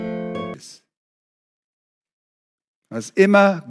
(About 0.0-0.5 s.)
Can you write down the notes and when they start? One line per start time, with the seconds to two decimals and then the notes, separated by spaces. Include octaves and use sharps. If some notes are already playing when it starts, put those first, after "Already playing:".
Already playing: F3 A3 D4
0.35 C#5